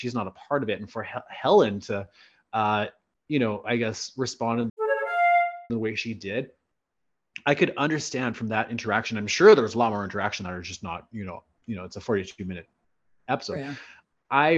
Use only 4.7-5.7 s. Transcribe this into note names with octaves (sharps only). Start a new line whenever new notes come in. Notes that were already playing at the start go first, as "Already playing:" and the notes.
A4
C#5
A4
F5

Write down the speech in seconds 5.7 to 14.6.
the way she did I could understand from that interaction. I'm sure there was a lot more interaction that are just not, you know, you know, it's a 42 minute episode. Yeah. I